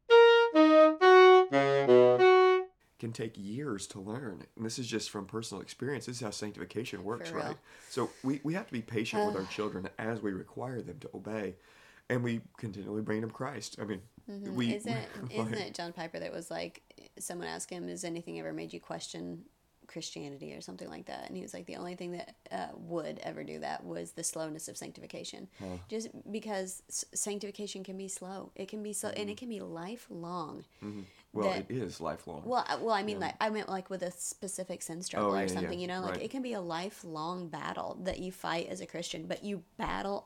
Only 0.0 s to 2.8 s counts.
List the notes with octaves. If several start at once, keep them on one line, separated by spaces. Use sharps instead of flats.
A#4
D#4
F#4
C#3
B2
F#4